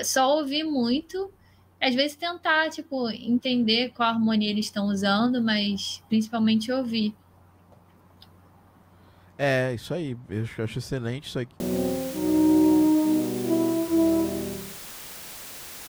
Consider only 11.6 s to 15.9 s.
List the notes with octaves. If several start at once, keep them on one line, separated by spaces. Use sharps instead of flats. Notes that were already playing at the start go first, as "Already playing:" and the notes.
Already playing: E2 B2 F#3
C4
E2 B2 F#3 D#4
B2 G3
E4
E2 B2 G3 E4